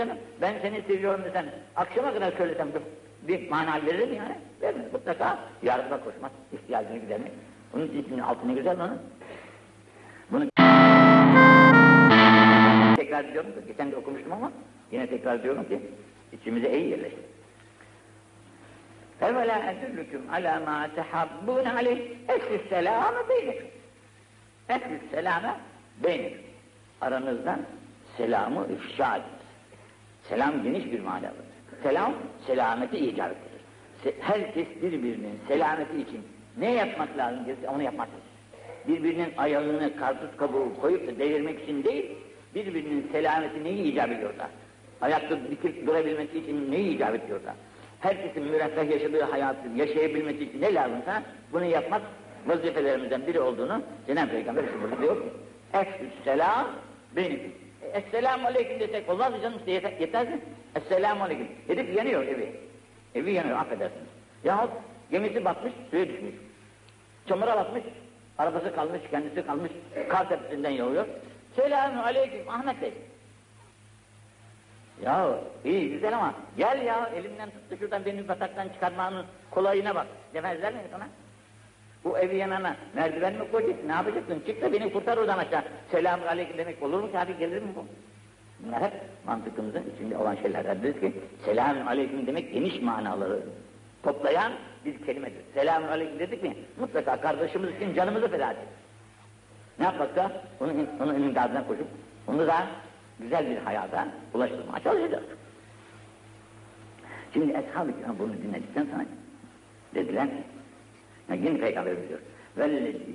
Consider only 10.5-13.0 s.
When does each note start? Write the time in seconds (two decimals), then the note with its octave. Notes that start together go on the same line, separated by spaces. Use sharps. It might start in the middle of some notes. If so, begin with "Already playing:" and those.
10.59 D3 F3 A3 C4 E5
11.35 C5
11.72 A#4
12.10 A#2 A3 E4 A4